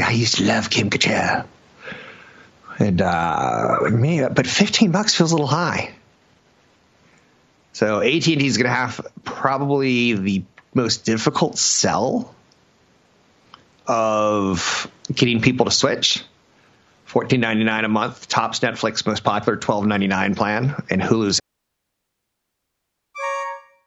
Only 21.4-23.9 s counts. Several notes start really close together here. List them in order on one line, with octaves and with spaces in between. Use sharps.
D6 C#5 A#5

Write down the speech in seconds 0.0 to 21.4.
I used to love Kim Cattrall. And uh, me, but 15 bucks feels a little high. So AT&T is going to have probably the most difficult sell of getting people to switch. Fourteen ninety nine a month, tops Netflix most popular twelve ninety nine plan, and Hulu's